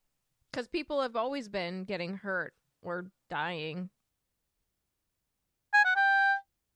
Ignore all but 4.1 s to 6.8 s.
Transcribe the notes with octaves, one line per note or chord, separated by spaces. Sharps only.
G#5
F#5
G5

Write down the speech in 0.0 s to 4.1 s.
because people have always been getting hurt or dying